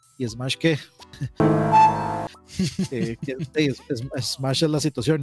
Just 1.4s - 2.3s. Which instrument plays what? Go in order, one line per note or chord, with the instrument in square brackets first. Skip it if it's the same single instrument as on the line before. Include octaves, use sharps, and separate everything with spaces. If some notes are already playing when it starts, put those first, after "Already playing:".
Already playing: [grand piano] G#1 G#2 D#3 A3 E4
[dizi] A5